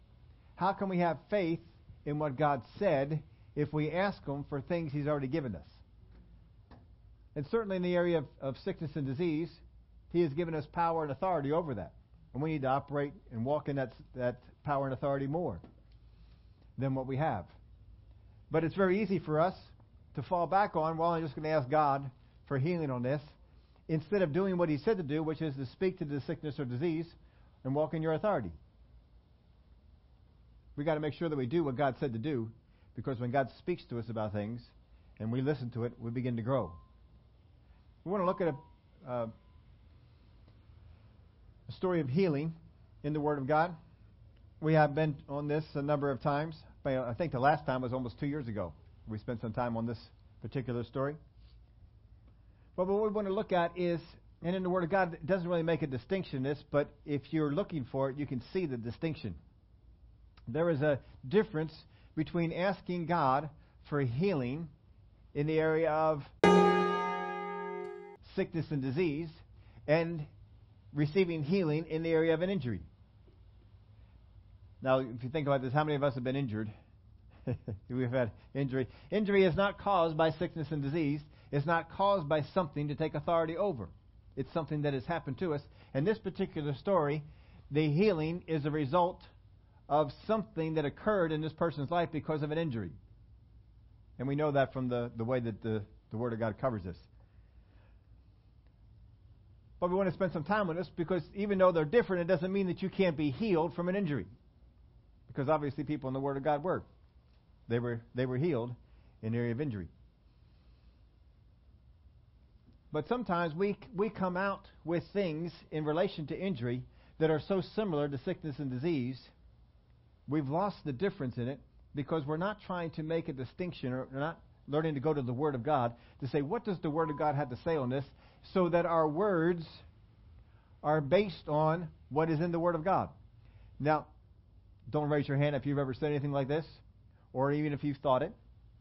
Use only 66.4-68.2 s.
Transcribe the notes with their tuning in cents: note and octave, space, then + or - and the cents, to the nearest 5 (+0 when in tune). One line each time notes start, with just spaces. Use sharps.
F#3 -30 G#4 -35